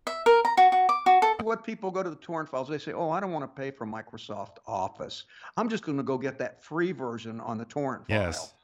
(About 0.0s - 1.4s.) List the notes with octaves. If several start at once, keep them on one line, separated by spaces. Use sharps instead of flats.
E5
A#4
A#5
F#4
F#4
D6
F#4
A4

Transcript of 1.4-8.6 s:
see what people go to the torrent files. They say, "Oh, I don't want to pay for Microsoft Office. I'm just going to go get that free version on the torrent file." Yes.